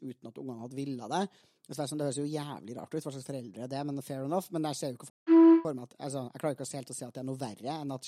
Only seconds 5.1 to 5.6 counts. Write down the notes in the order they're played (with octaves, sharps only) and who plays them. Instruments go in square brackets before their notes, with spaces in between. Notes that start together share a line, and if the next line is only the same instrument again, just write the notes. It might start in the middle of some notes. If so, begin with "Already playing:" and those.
[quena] E4